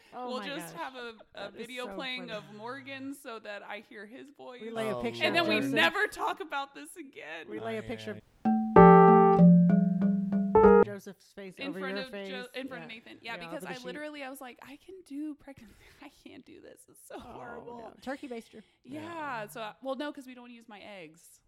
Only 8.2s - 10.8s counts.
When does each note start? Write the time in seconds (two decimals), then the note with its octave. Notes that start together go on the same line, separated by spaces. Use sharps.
8.45 A3
8.76 F3 G4 A4
9.08 A3
9.39 F3
9.70 G3
10.02 G3
10.32 G3
10.55 A4
10.63 G3 G#4 A#4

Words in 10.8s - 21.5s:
Joseph's face in over front your of face. Jo- in front of Nathan. Yeah, Yeah, because I sheet. literally I was like, I can do pregnancy. I can't do this. It's so Oh, horrible. no. Turkey baster. Yeah. So I- well, no, because we don't want to use my eggs.